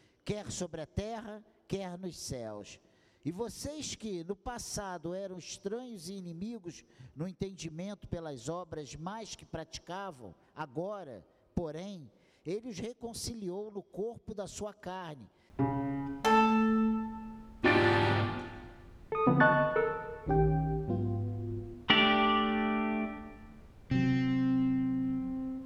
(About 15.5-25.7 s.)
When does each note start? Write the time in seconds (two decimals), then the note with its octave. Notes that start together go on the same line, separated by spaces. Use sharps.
15.59 C#3
16.25 A3 A4
17.64 G#2 B2 D4 F4 G4 A6 D7
19.12 A4 D#6
19.26 D3 F3 B3 C4
19.40 D#5 A5 C#6 F#6 A6
19.76 A4 A#4 E6
20.26 A#1 D#3 C#4 G4 G5
20.88 G#2 F#3 B3 F4
21.90 A3 D4 G4 D5
23.91 C3 F#3 C4